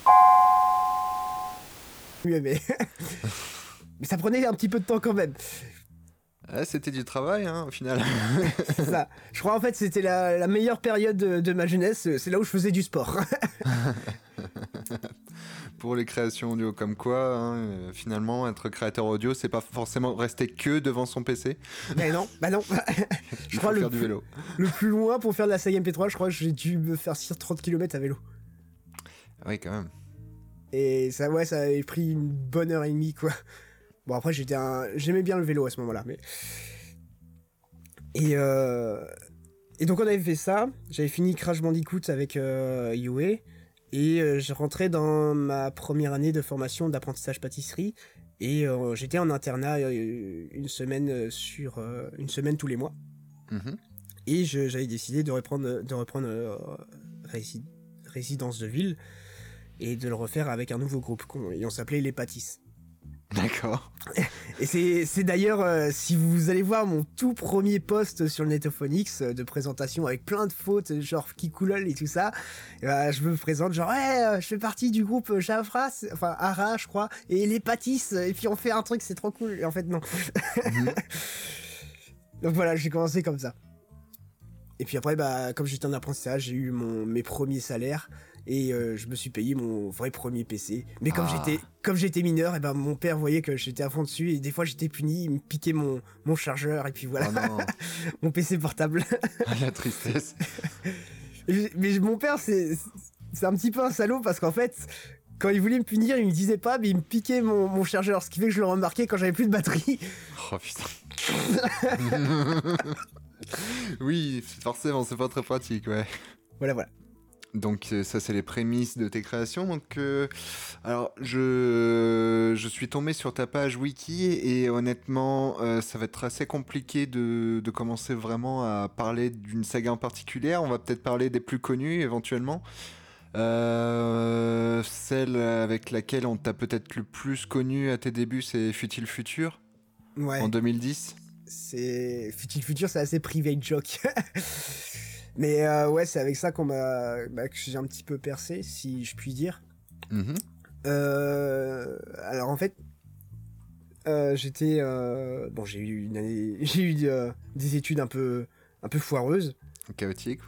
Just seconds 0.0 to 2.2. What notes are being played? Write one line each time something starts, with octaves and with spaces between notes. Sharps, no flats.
F#5 G#5 C6